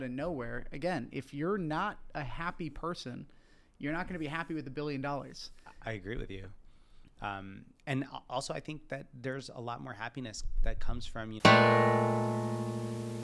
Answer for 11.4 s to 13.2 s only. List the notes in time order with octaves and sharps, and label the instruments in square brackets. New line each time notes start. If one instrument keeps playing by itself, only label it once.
[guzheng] A#2 G#3 A3 B4 G5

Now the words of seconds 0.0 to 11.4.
of nowhere, again, if you're not a happy person, you're not going to be happy with a billion dollars. I agree with you. Um, and also, I think that there's a lot more happiness that comes from you